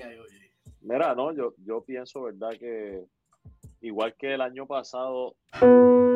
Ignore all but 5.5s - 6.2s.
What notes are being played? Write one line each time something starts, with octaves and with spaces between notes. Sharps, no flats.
B3